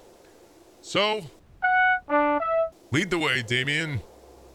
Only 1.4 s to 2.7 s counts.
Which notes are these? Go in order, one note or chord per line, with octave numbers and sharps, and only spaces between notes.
F#5
D4
E5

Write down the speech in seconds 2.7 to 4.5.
lead the way, Damien.